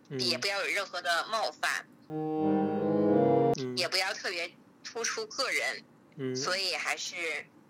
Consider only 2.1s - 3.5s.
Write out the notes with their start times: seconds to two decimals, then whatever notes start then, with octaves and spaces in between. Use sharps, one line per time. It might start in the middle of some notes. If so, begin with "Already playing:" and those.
Already playing: D#3
2.38 G#2 G3
2.66 G3
2.73 E3 G#3
3.07 C#3 A#3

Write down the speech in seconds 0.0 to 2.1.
也不要有任何的冒犯，